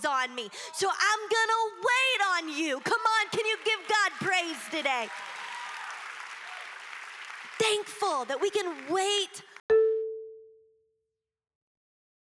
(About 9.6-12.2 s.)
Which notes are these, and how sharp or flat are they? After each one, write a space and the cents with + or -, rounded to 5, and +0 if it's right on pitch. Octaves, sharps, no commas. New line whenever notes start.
A4 +10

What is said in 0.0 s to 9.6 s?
on me. So I'm gonna wait on you. Come on, can you give God praise today? Thankful that we can wait